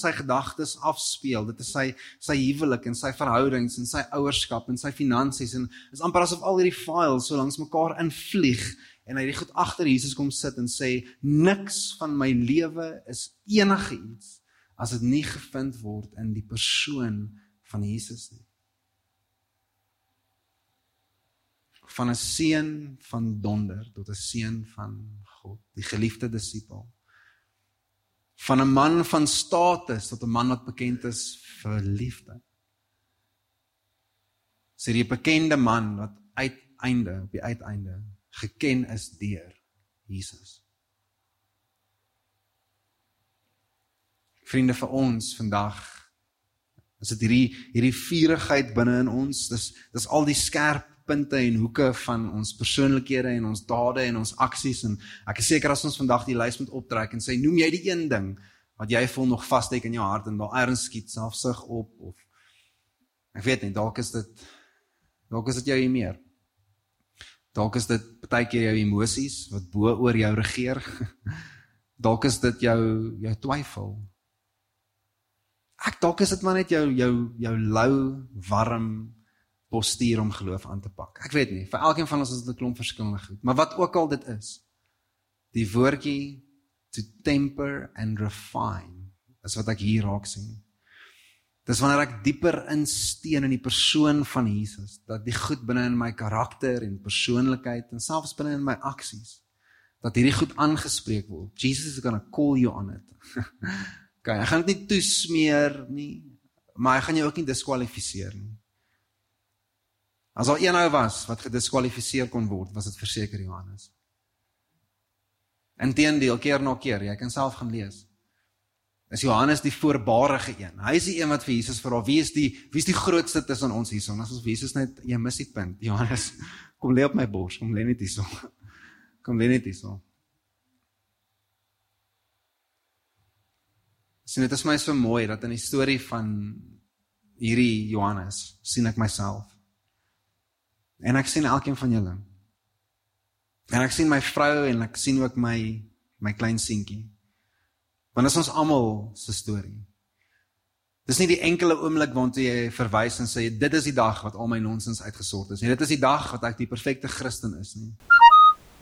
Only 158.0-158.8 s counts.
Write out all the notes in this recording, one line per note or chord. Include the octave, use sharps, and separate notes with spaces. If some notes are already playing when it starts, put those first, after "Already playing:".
F6
A#5
D#6